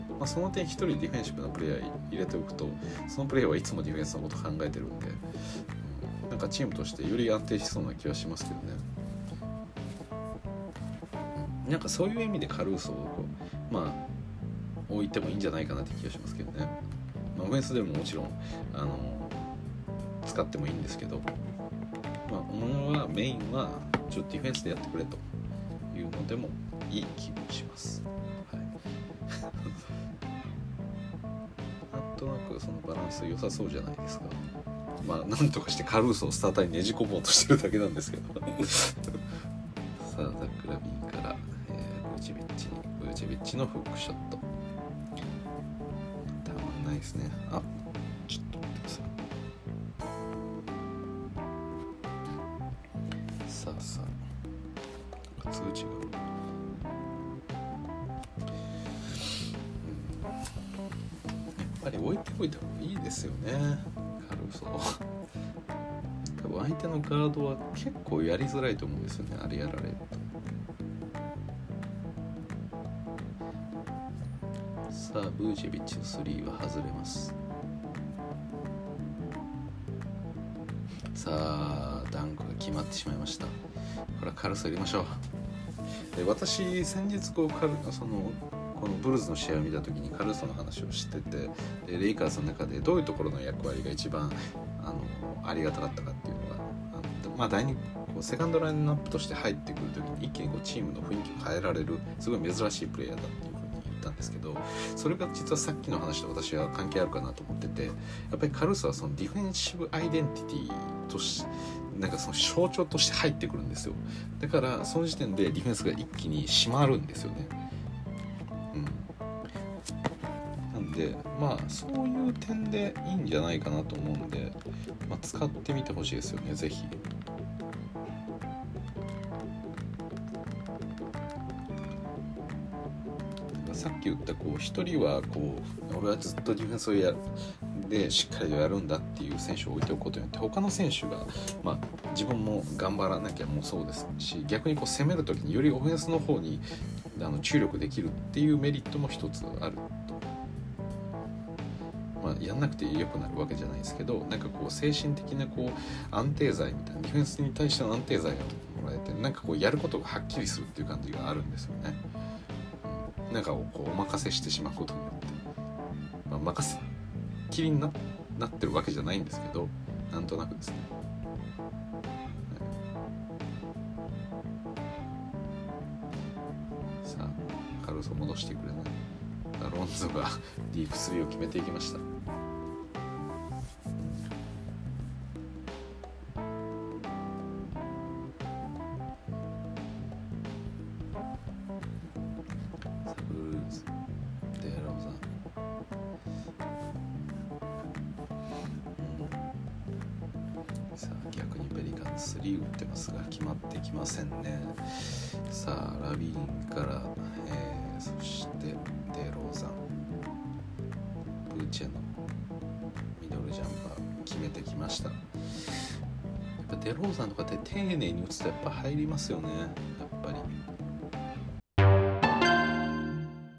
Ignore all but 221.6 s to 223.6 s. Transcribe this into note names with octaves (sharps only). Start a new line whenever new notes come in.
G2
D#2 A5
F4 G6